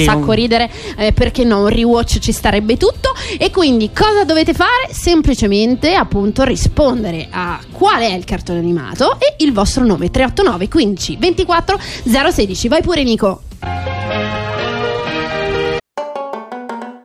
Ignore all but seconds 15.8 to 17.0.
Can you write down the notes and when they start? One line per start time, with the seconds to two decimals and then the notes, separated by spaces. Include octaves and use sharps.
15.97 D4
16.15 C#4
16.33 A3
16.52 B3
16.69 A#3
16.82 B3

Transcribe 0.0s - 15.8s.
sacco un- ridere, eh, perché no, un rewatch ci starebbe tutto. E quindi cosa dovete fare? Semplicemente appunto rispondere a qual è il cartone animato e il vostro nome 389 15 24 016. Vai pure Nico.